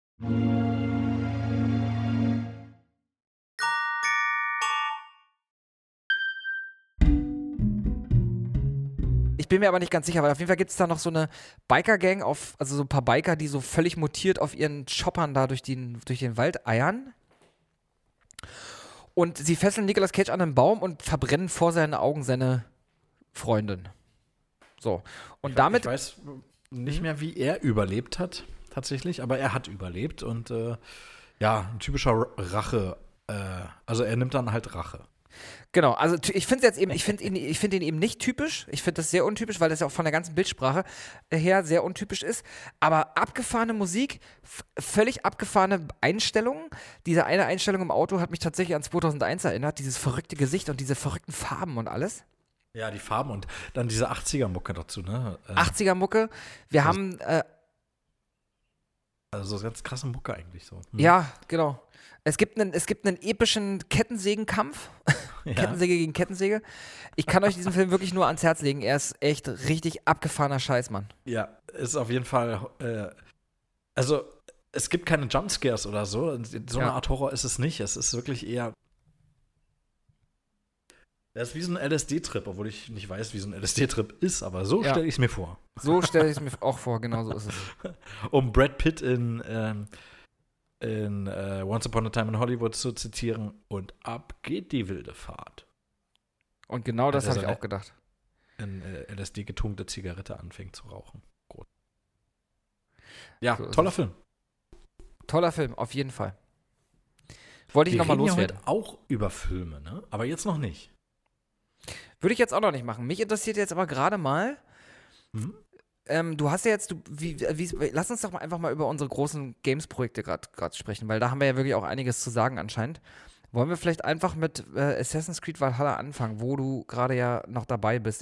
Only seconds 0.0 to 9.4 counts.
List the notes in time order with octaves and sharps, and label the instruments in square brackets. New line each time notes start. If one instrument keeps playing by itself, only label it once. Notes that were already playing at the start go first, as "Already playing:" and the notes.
[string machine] E2 A2 A#3 C#4 F5
[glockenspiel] A#5 D6 F#6 A#6
D6 A6 A#6 C#7 D7
A5 C#6 D6 F7
[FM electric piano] G6
[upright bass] B3 D4
A#2 G#3
B3 C4
A#2 F#3
C#3
B1 C4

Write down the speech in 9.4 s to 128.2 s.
Ich bin mir aber nicht ganz sicher, weil auf jeden Fall gibt es da noch so eine Biker-Gang, auf, also so ein paar Biker, die so völlig mutiert auf ihren Choppern da durch den, durch den Wald eiern. Und sie fesseln Nicolas Cage an einen Baum und verbrennen vor seinen Augen seine Freundin. So. Und damit Ich weiß nicht mehr, wie er überlebt hat, tatsächlich, aber er hat überlebt und äh, ja, ein typischer Rache. Äh, also er nimmt dann halt Rache. Genau, also ich finde jetzt eben, ich finde ihn, ich finde ihn eben nicht typisch. Ich finde das sehr untypisch, weil das ja auch von der ganzen Bildsprache her sehr untypisch ist. Aber abgefahrene Musik, völlig abgefahrene Einstellungen. Diese eine Einstellung im Auto hat mich tatsächlich an 2001 erinnert. Dieses verrückte Gesicht und diese verrückten Farben und alles. Ja, die Farben und dann diese 80er-Mucke dazu, ne? Äh, 80er Mucke. Wir haben, äh, Also so ganz krasse Mucke eigentlich so. Hm. ja, genau. Es gibt einen, es gibt einen epischen Kettensägenkampf. Ja. Kettensäge gegen Kettensäge. Ich kann euch diesen Film wirklich nur ans Herz legen. Er ist echt richtig abgefahrener Scheiß, Mann. Ja, ist auf jeden Fall. Äh, also, es gibt keine Jumpscares oder so. So eine Ja. Art Horror ist es nicht. Es ist wirklich eher. Das ist wie so ein LSD-Trip, obwohl ich nicht weiß, wie so ein LSD-Trip ist, aber so Ja. stelle ich es mir vor. So stelle ich es mir auch vor, genau so ist es. Um Brad Pitt in, ähm, in äh, Once Upon a Time in Hollywood zu zitieren. Und ab geht die wilde Fahrt. Und genau das habe ich auch gedacht. In äh, LSD getunkte Zigarette anfängt zu rauchen. Gut. Ja, So toller. Film. Toller Film, auf jeden Fall. Wollte ich Wir nochmal reden ja loswerden. heute auch über Filme, ne? Aber jetzt noch nicht. Würde ich jetzt auch noch nicht machen. Mich interessiert jetzt aber gerade mal, Hm? ähm, du hast ja jetzt, du, wie, wie, lass uns doch mal einfach mal über unsere großen Games-Projekte gerade sprechen, weil da haben wir ja wirklich auch einiges zu sagen anscheinend. Wollen wir vielleicht einfach mit äh, Assassin's Creed Valhalla anfangen, wo du gerade ja noch dabei bist?